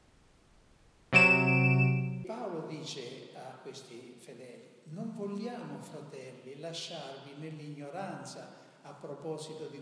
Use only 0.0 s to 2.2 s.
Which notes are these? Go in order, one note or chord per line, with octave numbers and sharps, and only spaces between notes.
C3 F#3 D7 E7